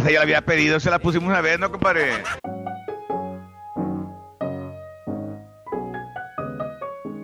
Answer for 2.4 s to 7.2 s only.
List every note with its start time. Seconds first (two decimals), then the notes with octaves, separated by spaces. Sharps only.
2.44 G#2 F#3 C#4 F#5
2.66 F#5
2.88 G#4 G#5
3.10 F#2 F#3 C#4 G#4 G#5
3.76 F#1 F#2 D#3 F#3 C#4
4.41 F#2 C#3 F#3 D#5
5.07 G#1 G#2 D#3 G#3 C#4
5.66 B5
5.72 B1 B2 F#3 C#4 G#4 G#5
5.94 G#5 G#6
6.16 F#5 F#6
6.38 D#2 C#3 G#3 B3 D#5 D#6
6.60 D#5 D#6
6.81 C#5 C#6
7.05 D#3 G#3 C#4